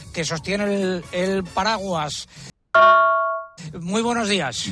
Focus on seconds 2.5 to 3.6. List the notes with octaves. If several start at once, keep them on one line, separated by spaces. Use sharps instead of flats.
E5 C#6 F6